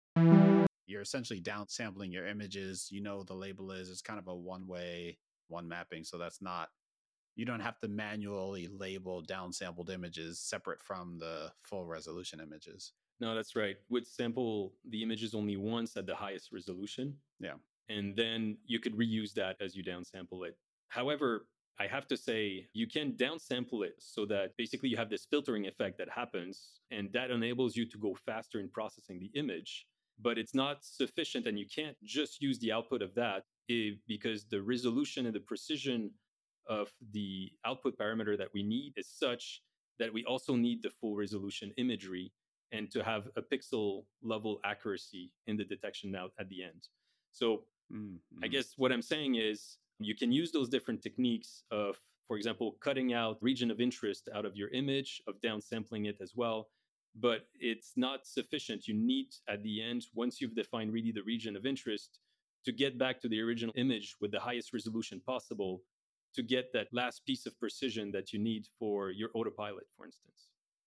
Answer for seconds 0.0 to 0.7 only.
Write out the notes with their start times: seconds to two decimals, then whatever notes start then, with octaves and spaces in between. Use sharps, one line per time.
0.16 E3
0.32 G3
0.46 E3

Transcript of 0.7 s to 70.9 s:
you're essentially downsampling your images. You know, the label is, it's kind of a one way, one mapping. So that's not, you don't have to manually label downsampled images separate from the full resolution images. No, that's right. Would sample the images only once at the highest resolution. Yeah. And then you could reuse that as you downsample it. However, I have to say, you can downsample it so that basically you have this filtering effect that happens, and that enables you to go faster in processing the image. But it's not sufficient, and you can't just use the output of that if, because the resolution and the precision of the output parameter that we need is such that we also need the full resolution imagery and to have a pixel level accuracy in the detection now at the end. So mm-hmm. I guess what I'm saying is you can use those different techniques of, for example, cutting out region of interest out of your image, of downsampling it as well. But it's not sufficient. You need, at the end, once you've defined really the region of interest, to get back to the original image with the highest resolution possible to get that last piece of precision that you need for your autopilot, for instance.